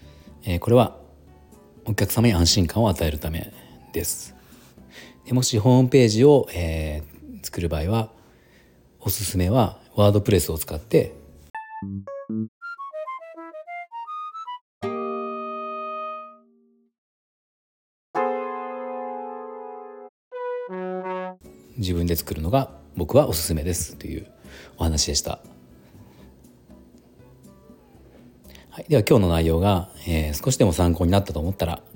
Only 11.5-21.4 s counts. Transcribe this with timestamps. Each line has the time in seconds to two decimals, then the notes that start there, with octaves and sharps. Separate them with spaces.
11.55 A5
11.82 G2
12.07 C#5
12.29 A2
12.62 F6
12.78 C#6
12.92 D#5
13.06 C6
13.20 E5
13.36 E4
13.52 D#5
13.66 F5
13.92 A#5
14.06 D#6
14.33 E6
14.46 B5
14.83 A#3 G4 D#5
18.15 B3 G#4 A4 C5
20.31 B4
20.67 F#3
21.02 F#3